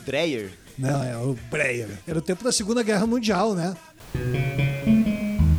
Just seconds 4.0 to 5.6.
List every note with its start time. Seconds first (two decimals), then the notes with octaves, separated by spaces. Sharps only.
4.14 B2
4.34 C#3
4.58 C#3
4.87 A3
5.06 G#3
5.38 D#2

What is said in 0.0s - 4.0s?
Dreyer. Não, é o Breyer. Era o tempo da Segunda Guerra Mundial, né?